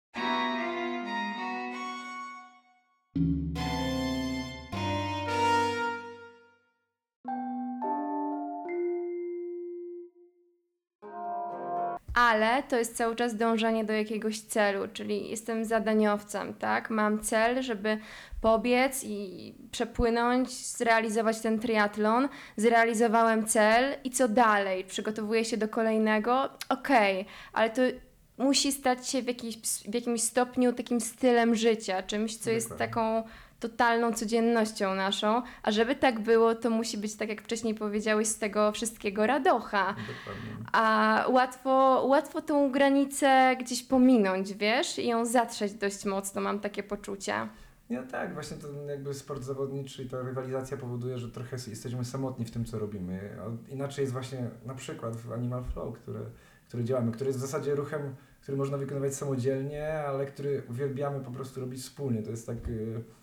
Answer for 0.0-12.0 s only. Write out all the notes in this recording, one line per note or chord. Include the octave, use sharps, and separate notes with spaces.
B3 E4 F#4 G4 G#5 A#5
B3 F4
G#3 A#5
B3 F#4
F#5 C#6
D2 E3 C#4
C3 B3 A5 C6
G2 D4 D#4 F4
B3 A#4 A#5
B3 G5
D4 G4 D#5 F5 A5
F5
F4 C7
G#3 D#4 F4
G3
D#3 F3 G3 C4
A4 B4 C#5 F5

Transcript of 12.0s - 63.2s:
Ale to jest cały czas dążenie do jakiegoś celu, czyli jestem zadaniowcem, tak? Mam cel, żeby pobiec i przepłynąć, zrealizować ten triatlon. Zrealizowałem cel i co dalej? Przygotowuję się do kolejnego? Okej, ale to musi stać się w, jakiś, w jakimś stopniu takim stylem życia, czymś, co jest taką totalną codziennością naszą. A żeby tak było, to musi być, tak jak wcześniej powiedziałeś, z tego wszystkiego radocha. Dokładnie. A łatwo, łatwo tą granicę gdzieś pominąć, wiesz, i ją zatrzeć dość mocno, mam takie poczucie. No tak, właśnie ten jakby sport zawodniczy i ta rywalizacja powoduje, że trochę jesteśmy samotni w tym, co robimy. Inaczej jest właśnie na przykład w Animal Flow, które, które działamy, który jest w zasadzie ruchem, który można wykonywać samodzielnie, ale który uwielbiamy po prostu robić wspólnie. To jest tak y,